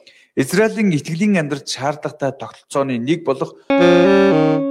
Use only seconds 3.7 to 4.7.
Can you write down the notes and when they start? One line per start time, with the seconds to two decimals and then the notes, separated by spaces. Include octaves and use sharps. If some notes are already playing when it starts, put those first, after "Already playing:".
Already playing: C#4
3.80 F3
4.05 G3
4.32 D#3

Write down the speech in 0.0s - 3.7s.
Израилийн итгэлийн амьдрал шаардлагатай тогтолцооны нэг болох